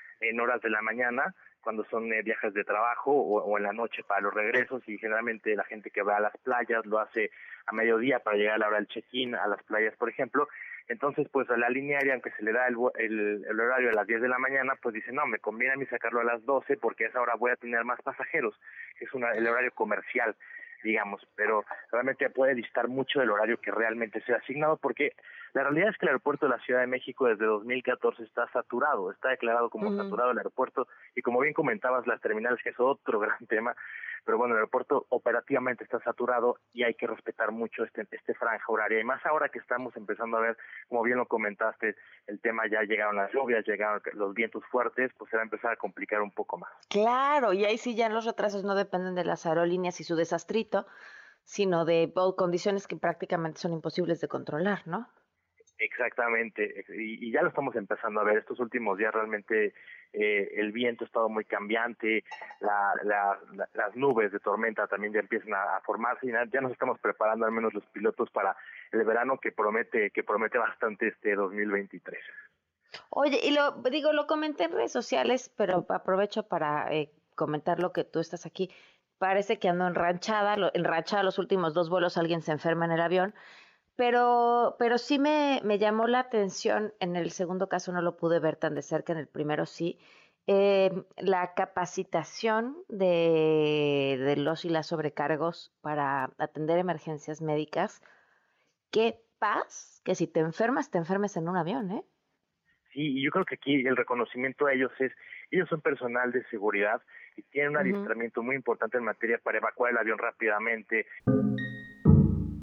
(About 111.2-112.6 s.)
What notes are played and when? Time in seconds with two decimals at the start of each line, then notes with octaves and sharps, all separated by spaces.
111.27 B2 G#3 C4
111.58 A#6
112.05 C2 F#2 D3 E3 G3 A3